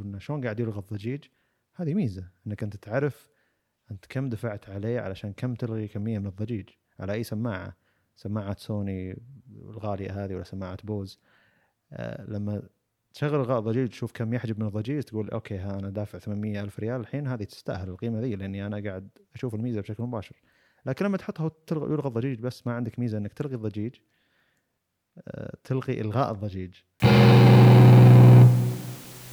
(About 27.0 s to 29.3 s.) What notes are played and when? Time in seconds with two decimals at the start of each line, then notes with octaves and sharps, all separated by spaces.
27.04 B2 F#3 G#3 A#4